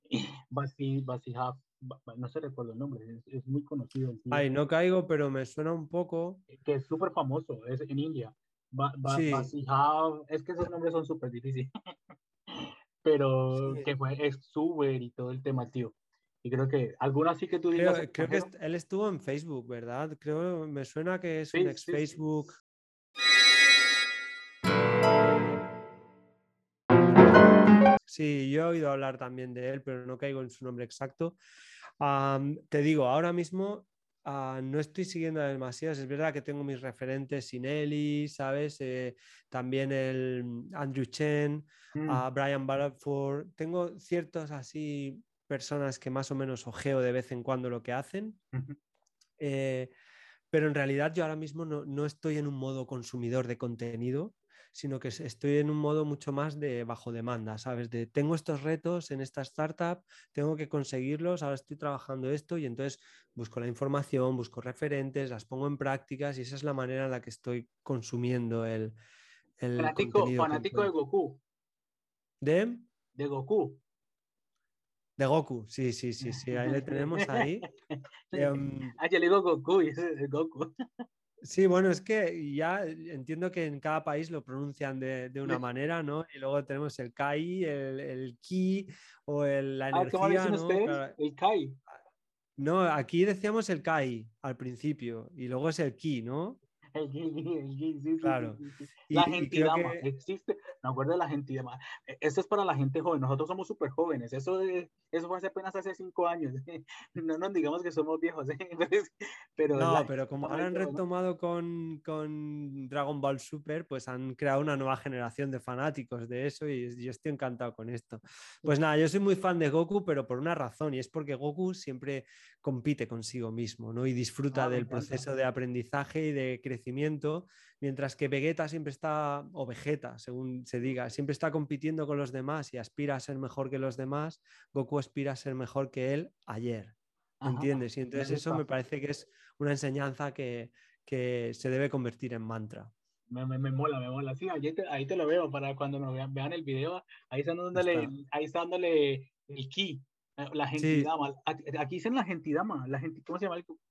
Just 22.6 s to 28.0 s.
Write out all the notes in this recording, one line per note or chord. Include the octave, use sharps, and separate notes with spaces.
D#6 F6 G#6 A#6 B6 C#7
G2 A#2 D3 F#3 E4
A4 A#4 E5 B5
B2 F3
F#2 F3 F#3 A3 B3
G2 G3 A3 D#5 C6 F#6
G#3
C#5 G5